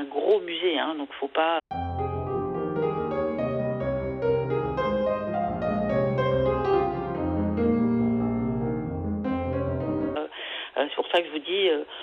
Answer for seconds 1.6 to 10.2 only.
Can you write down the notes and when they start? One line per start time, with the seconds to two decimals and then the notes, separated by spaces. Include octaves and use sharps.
1.71 F2 G5
1.92 C3
1.99 G#4
2.13 G1
2.27 G4
2.34 F3
2.54 D#3 G4
2.76 G3 A#4
2.82 G#4
2.96 D#2
3.11 C#5
3.18 D#2
3.38 C3 D#5
3.59 G3
3.80 C2 C#5
4.01 C2
4.22 C3 A#4
4.43 D#3
4.50 G#4
4.63 C2
4.77 C5
4.85 G#3
5.05 G#2 D#5
5.27 F3
5.34 F5
5.48 A#1
5.62 D#5
5.68 G#3
5.89 C3 C#5
6.10 G3
6.18 C5
6.31 C2
6.46 G#4
6.52 C2
6.65 G4
6.73 C#3 F4
6.95 F3
7.15 F2 D#4
7.37 G#3
7.57 A#2 A#3
7.78 G3
7.99 A#1
8.19 A#1
8.40 C3
8.61 D#3
8.83 F2
9.04 G#3
9.24 F2 C4
9.45 C3
9.53 C#4
9.66 G1
9.80 D#4
9.87 G3
10.01 C#4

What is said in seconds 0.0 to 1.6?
un gros musée, hein, donc faut pas.